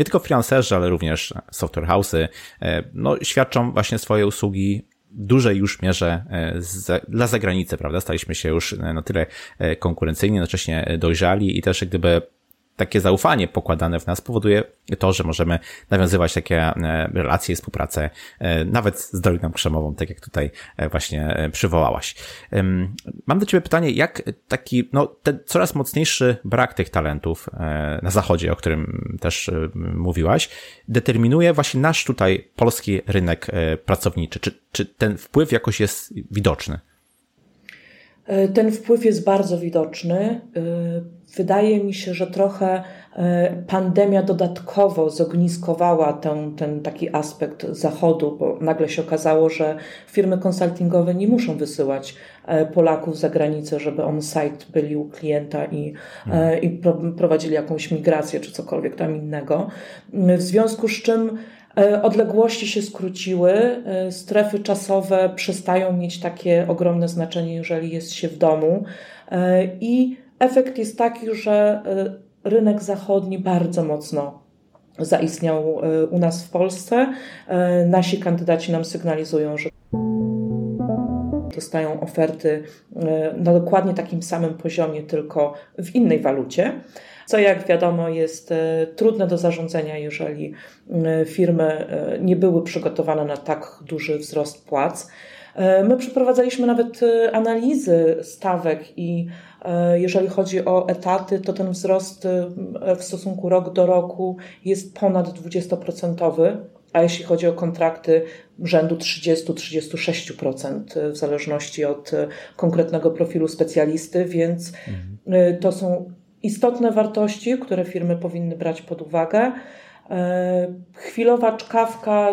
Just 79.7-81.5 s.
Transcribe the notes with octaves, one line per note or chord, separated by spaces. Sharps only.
B2 A3
B2
B2
B2 B3
A3
B3
E2 B3
D4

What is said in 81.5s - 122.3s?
dostają oferty na dokładnie takim samym poziomie, tylko w innej walucie. Co jak wiadomo jest trudne do zarządzania, jeżeli firmy nie były przygotowane na tak duży wzrost płac. My przeprowadzaliśmy nawet analizy stawek i E, jeżeli chodzi o etaty, to ten wzrost e, w stosunku rok do roku jest ponad 20%, a jeśli chodzi o kontrakty rzędu 30-36% e, w zależności od konkretnego profilu specjalisty, więc mhm. to są istotne wartości, które firmy powinny brać pod uwagę. E, chwilowa czkawka